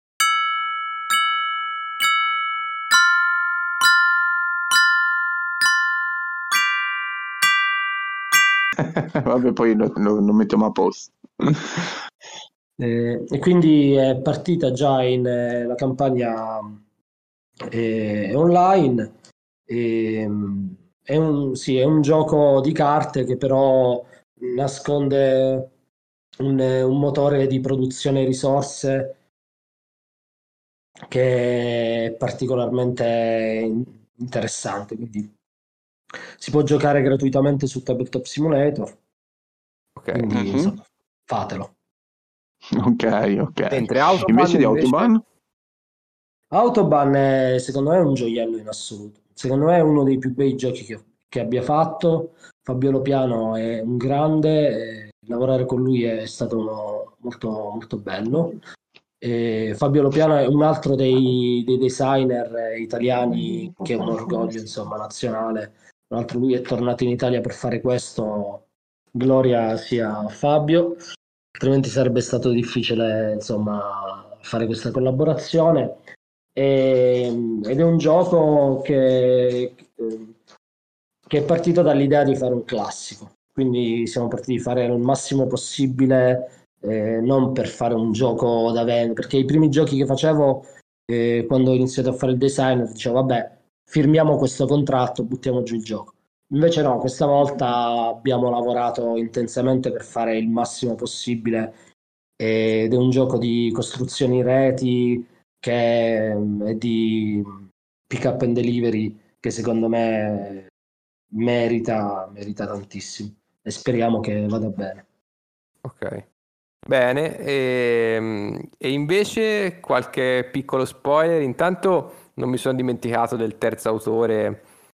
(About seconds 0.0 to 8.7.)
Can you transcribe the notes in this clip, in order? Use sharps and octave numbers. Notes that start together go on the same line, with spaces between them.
E6 G#6 C#7 F#7
E6 G#6 C#7 F#7
E6 G#6 C#7 F#7
C6 F6 A6
C6 F6 A6
C6 F6 A6
C6 F6 A6
D6 G6 B6 D7 F7
D6 G6 B6 D7 F7
D6 G6 B6 D7 F7